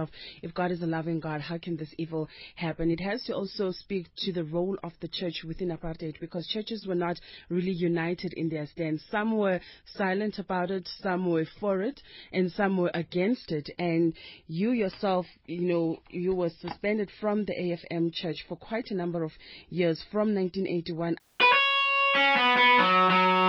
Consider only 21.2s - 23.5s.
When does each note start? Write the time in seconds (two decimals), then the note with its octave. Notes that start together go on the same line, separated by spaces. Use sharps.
21.41 B4
21.52 C#5
22.15 C#4
22.37 B3
22.57 B3
22.79 F#3
23.10 F#3